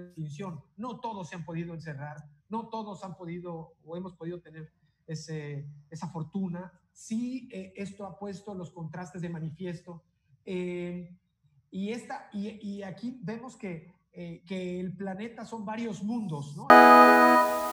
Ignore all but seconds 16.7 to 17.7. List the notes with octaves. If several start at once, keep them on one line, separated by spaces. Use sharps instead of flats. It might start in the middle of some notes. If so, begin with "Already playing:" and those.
Already playing: B3 E4 G#4 B4 D#5
G#4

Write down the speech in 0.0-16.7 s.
distinción, no todos se han podido encerrar, no todos han podido o hemos podido tener ese, esa fortuna. Sí, eh, esto ha puesto los contrastes de manifiesto. Eh, y, esta, y, aquí vemos que, eh, que el planeta son varios mundos, ¿no?